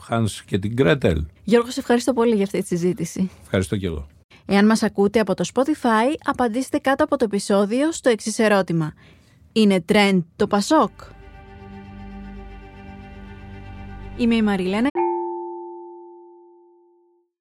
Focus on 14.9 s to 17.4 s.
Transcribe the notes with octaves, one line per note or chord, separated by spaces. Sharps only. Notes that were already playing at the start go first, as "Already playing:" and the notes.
F4 G5 A5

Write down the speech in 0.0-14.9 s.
Χάνς και την Κρέτελ. Γιώργο, σε ευχαριστώ πολύ για αυτή τη συζήτηση. Ευχαριστώ και εγώ. Εάν μας ακούτε από το Spotify, απαντήστε κάτω από το επεισόδιο στο εξής ερώτημα. Είναι trend το Πασόκ; Είμαι η Μαριλένα